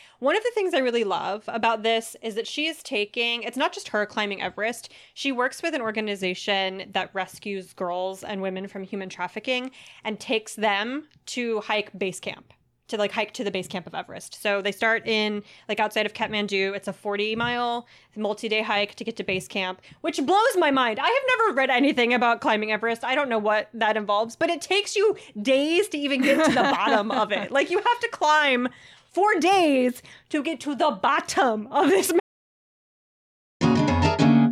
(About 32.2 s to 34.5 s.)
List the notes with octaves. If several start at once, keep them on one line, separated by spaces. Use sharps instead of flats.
A#2 C#3 E3 C#4 F#4 G#4
C#3 G#3 D4
F2 C#3 B3 G#4 C#5
G#4 A#4 D5 E5 A5 A#5
D3 A3 A#3 C#4 D4 G#4